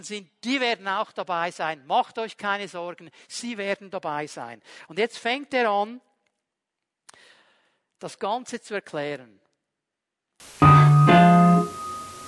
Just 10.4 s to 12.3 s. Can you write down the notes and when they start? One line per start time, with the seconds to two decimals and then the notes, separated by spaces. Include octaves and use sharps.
10.62 D3 D#6
11.08 F3 G#3 D4 F4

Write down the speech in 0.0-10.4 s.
sind, die werden auch dabei sein. Macht euch keine Sorgen, sie werden dabei sein. Und jetzt fängt er an, das Ganze zu erklären.